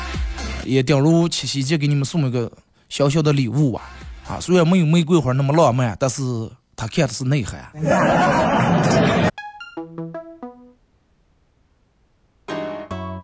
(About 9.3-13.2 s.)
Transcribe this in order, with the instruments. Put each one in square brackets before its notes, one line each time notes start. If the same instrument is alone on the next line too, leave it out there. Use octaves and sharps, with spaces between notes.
[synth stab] G#5
F6
E3
E3
E4
B3
[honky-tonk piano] G2 E3 D4 [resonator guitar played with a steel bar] G#3 D#4 F#4
[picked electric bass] F#2 [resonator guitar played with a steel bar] E4 [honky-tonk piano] C#6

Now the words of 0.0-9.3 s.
也顶如七夕节给你们送一个小小的礼物啊，啊，虽然没有玫瑰花那么浪漫，但是他看的是内涵。